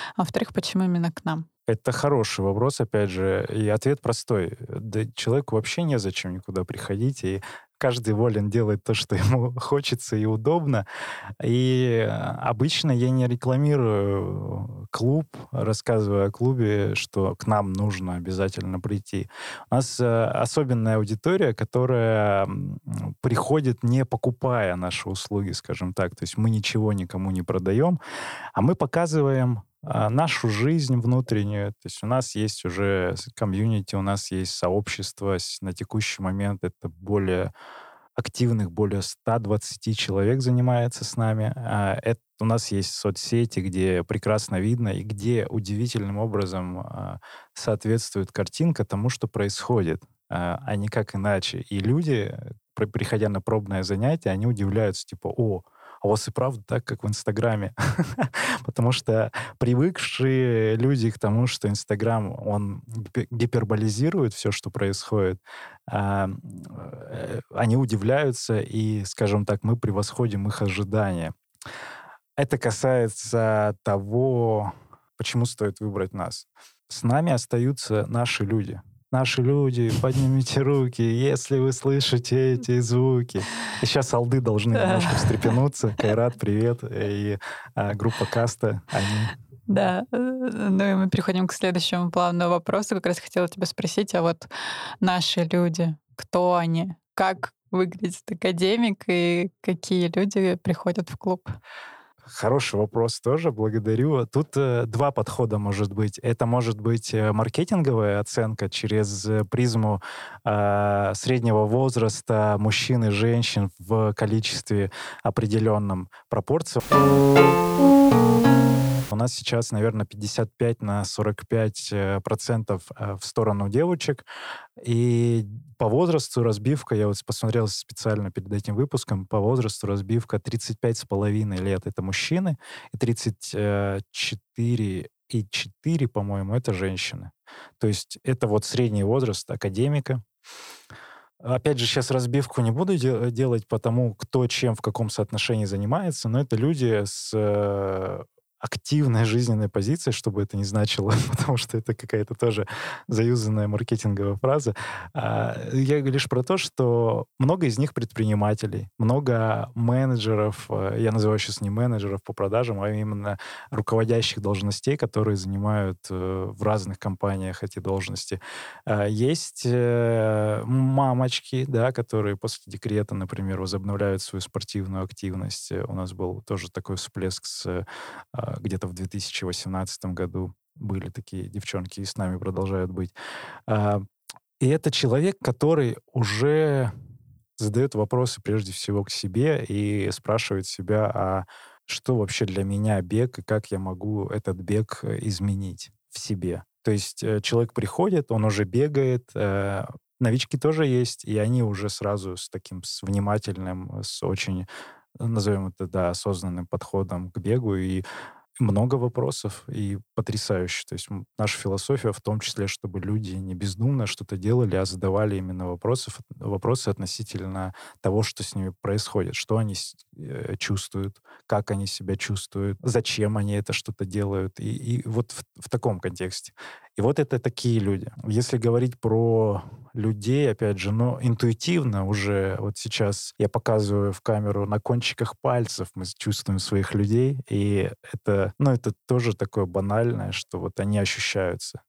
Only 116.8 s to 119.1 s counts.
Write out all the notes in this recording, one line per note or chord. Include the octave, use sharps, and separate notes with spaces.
F2 C#3 G3 D5
F3 A4 F5
C#4
B1 A#3
C3 C#4